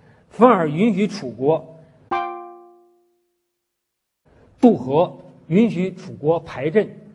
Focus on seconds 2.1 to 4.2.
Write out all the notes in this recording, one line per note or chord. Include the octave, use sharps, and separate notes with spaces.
F4 G5 C6 D6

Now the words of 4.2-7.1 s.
渡河，允许楚国排阵，